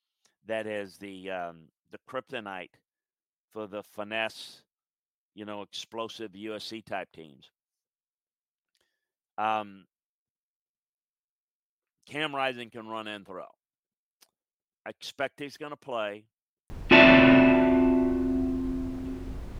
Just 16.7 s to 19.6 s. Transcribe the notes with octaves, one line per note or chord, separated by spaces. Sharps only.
C4 F4 F#4 D5 E5 A5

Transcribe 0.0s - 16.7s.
that is the um, the kryptonite for the finesse, you know, explosive USC type teams. Um, Cam Rising can run and throw. I expect he's going to play,